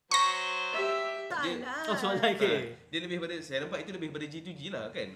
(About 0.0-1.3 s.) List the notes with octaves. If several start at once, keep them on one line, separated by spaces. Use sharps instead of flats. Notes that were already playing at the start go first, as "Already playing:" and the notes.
F#3 C5 C#6 A#6
G4 E5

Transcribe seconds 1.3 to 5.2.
soalan. Dia, Oh soalan okay. Ah, dia lebih pada saya nampak itu lebih pada G2G lah kan.